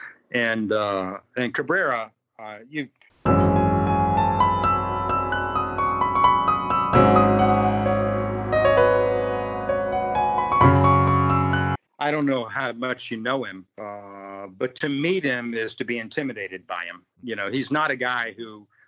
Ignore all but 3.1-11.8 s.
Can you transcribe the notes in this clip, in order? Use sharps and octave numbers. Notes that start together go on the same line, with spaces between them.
G#1 F#2 E3 G#3 C#4 E6
G#5
G#5
A5
B5
E6
E6
F#6
D#6
C#6
B5
C#6
B5
D#6
E6
G#1 G#2 F#3 C#4 E6
D#6
F#5
C#5
D#5
C#5
B4
C#5
F#5
G#5
B5
C#6
F#2 C#3 F#3 B5
C#6
C#6
E6
F#6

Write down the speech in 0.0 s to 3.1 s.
and uh, and Cabrera, uh, you,